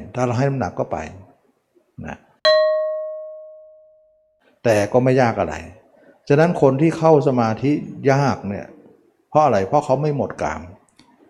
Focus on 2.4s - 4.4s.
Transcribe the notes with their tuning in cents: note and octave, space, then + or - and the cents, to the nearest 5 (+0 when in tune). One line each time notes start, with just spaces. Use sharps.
D#5 +0 C#6 -25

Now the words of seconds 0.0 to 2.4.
ถ้าเราให้น้ำหนักก็ไปนะ